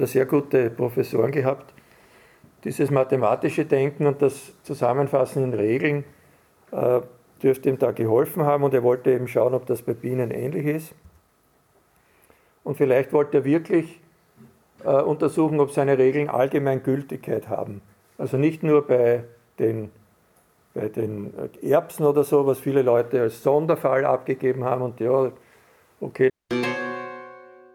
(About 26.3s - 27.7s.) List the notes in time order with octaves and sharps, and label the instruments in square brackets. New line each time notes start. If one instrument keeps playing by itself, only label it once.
[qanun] B2 D5
F#4 C5 C#5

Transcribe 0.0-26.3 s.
er sehr gute Professoren gehabt. Dieses mathematische Denken und das Zusammenfassen in Regeln äh, dürfte ihm da geholfen haben und er wollte eben schauen, ob das bei Bienen ähnlich ist. Und vielleicht wollte er wirklich äh, untersuchen, ob seine Regeln allgemein Gültigkeit haben. Also nicht nur bei den, bei den Erbsen oder so, was viele Leute als Sonderfall abgegeben haben und ja, okay,